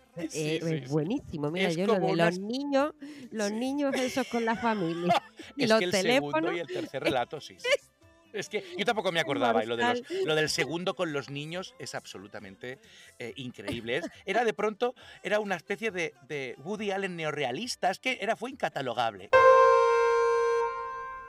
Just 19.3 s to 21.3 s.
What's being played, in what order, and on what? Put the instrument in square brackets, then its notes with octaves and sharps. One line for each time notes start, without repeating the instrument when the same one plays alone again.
[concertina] A#4 [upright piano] C5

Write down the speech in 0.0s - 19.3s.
Sí, Eh, sí, es buenísimo. Mira, Es yo lo de una- los niños, los niños esos con la familia y es los que el segundo teléfonos. y el tercer relato, sí. Es que yo tampoco me acordaba. Y lo, de los- lo del segundo con los niños es absolutamente eh, increíble. Era de pronto, era una especie de, de Woody Allen neorrealista. Es que era, fue incatalogable.